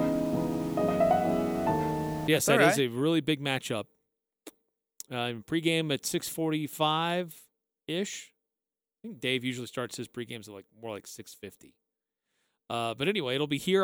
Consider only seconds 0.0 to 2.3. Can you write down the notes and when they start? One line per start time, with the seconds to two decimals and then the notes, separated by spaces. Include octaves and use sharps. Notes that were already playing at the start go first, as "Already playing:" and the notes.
Already playing: C#2 C#3 E3 B3 D#4 D#5
0.33 C#2 C#3 E3 B3 D#4
0.77 F#2 E3 G#3 B3 D#5
0.88 D#5
1.00 E5
1.11 F#5
1.22 F#2 E3 G#3 B3
1.66 D#2 D#3 A3 A5